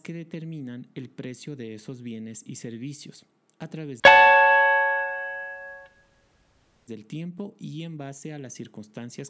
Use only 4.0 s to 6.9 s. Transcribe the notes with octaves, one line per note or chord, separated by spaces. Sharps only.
C#5 F#5 A5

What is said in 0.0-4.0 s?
que determinan el precio de esos bienes y servicios a través